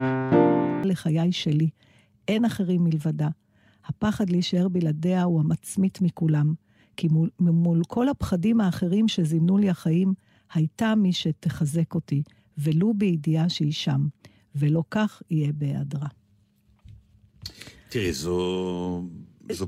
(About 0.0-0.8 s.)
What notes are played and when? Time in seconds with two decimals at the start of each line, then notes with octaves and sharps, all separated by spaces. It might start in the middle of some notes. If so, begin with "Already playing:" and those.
Already playing: C3
0.32 F3 A#3 D4